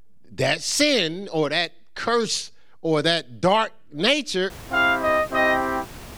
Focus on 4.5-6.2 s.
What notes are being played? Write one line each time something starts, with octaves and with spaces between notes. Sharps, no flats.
C4 E4 G4 F5
D#5
C4 E4 G4 D#5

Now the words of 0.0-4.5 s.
that sin or that curse or that dark nature